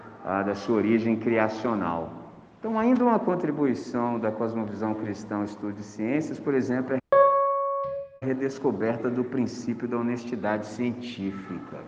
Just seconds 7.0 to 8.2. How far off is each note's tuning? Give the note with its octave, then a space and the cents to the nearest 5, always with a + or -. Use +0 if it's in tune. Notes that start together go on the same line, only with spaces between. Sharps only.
C#5 +0 C#6 +0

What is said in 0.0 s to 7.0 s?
ah, da sua origem criacional. Então, ainda uma contribuição da cosmovisão cristã ao estudo de ciências, por exemplo, é a